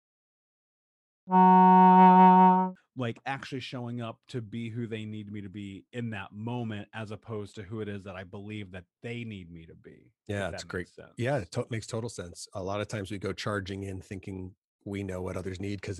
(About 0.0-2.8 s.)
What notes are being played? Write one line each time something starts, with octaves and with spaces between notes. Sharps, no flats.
F#3